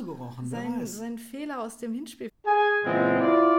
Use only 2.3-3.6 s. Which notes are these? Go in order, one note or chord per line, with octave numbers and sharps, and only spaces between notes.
G#4 G#5
A#2 C#3 E3 G#3 B3 C4
E4 F4 D5